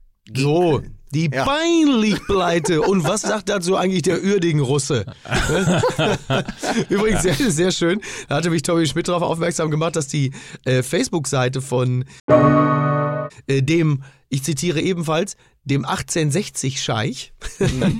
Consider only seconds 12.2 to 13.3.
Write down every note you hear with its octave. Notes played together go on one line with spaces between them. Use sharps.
B2 D3 D#5 C#6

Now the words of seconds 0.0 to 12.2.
Gegen So, Köln. Die Ja. peinlich pleite. Und was sagt dazu eigentlich der Uerdingen-Russe? Übrigens, sehr, sehr schön. Da hatte mich Tommy Schmidt darauf aufmerksam gemacht, dass die äh, Facebook-Seite von